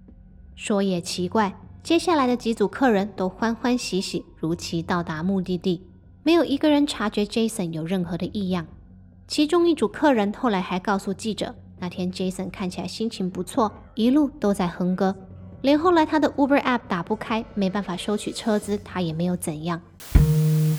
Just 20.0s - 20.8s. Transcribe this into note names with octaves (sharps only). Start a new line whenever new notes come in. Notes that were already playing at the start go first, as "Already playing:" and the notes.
D#3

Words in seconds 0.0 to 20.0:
说也奇怪，接下来的几组客人都欢欢喜喜，如期到达目的地，没有一个人察觉 Jason 有任何的异样。其中一组客人后来还告诉记者，那天 Jason 看起来心情不错，一路都在哼歌，连后来他的 Uber App 打不开，没办法收取车资，他也没有怎样，